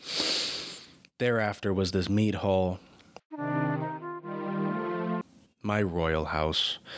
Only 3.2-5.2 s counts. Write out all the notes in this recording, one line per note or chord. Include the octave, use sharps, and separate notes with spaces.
D#4
C3 D#3 D4
D#4
F4
D#3 G3 F4
F3 A3